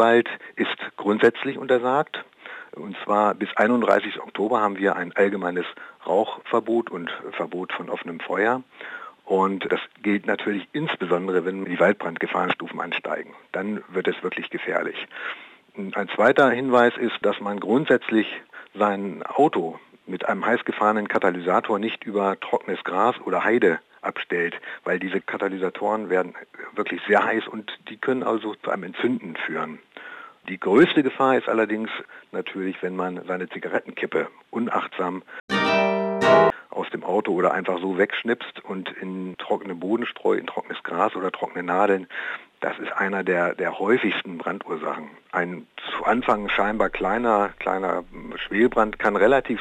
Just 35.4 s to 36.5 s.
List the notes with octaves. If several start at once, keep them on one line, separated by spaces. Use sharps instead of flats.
D#4 A#4 D5 G5
G3 E5 G5
E3 G#3 F#4 G4 A#4 A#5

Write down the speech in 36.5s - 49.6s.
aus dem Auto oder einfach so wegschnipst und in trockene Bodenstreu, in trockenes Gras oder trockene Nadeln. Das ist einer der, der häufigsten Brandursachen. Ein zu Anfang scheinbar kleiner, kleiner Schwelbrand kann relativ